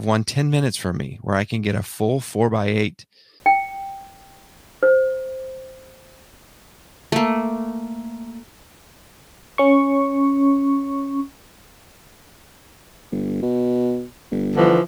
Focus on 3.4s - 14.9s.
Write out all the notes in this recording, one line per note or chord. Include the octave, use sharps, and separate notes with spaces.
G5
C5
A3 A#3
C#4 C#6
G1
B2
G1
D3 E3 F3